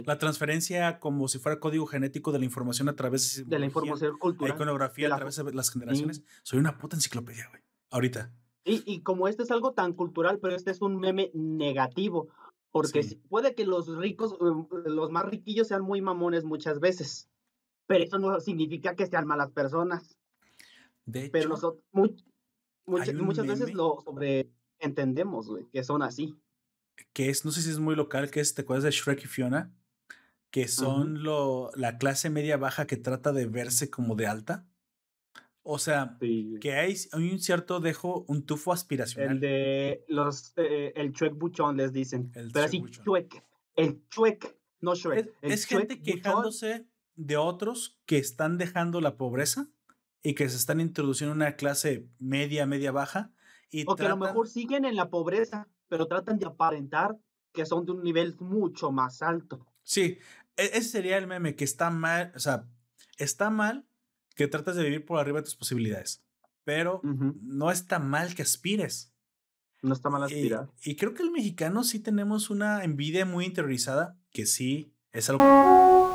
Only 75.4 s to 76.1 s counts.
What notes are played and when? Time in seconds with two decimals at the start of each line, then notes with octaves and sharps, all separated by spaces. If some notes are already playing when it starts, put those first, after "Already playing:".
Already playing: C#4
75.64 F#4